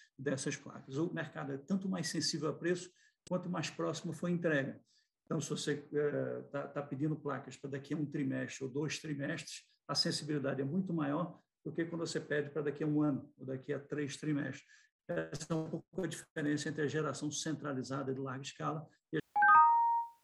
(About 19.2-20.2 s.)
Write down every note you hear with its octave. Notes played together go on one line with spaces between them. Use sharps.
G#5
G6
D#6
A#5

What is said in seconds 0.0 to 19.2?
dessas placas. O mercado é tanto mais sensível a preço, quanto mais próximo for a entrega. Então, se você está é, tá, tá pedindo placas para daqui a um trimestre ou dois trimestres, a sensibilidade é muito maior do que quando você pede para daqui a um ano ou daqui a três trimestres. Essa é um pouco a diferença entre a geração centralizada de larga escala e a